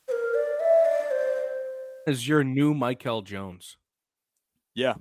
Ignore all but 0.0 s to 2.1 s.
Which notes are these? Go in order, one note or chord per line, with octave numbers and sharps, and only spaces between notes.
C5
A#4
D5
E5
D5
C5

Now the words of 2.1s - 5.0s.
is your new Michael Jones. Yeah,